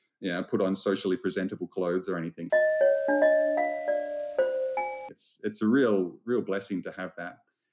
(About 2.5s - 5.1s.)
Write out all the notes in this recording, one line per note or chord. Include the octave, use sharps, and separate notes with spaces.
D#5
C#5
D4
D#5
F5
D5
C5
G#5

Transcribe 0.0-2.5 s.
you know put on socially presentable clothes or anything.